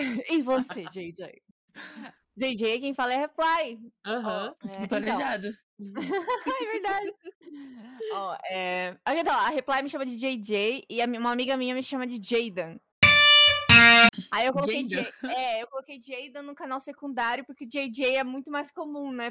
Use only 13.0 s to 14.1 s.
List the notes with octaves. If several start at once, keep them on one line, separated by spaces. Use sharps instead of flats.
D5
A#3